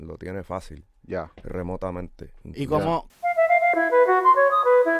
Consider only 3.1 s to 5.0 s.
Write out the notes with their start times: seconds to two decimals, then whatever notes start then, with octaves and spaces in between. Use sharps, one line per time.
3.23 F5
3.36 E5
3.49 F5
3.61 F5
3.75 E4
3.91 B4
4.07 F#4
4.24 C6
4.36 C#5
4.51 D#6
4.65 B4
4.85 E4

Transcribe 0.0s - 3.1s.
lo tiene fácil, Ya. remotamente. ¿Y cómo,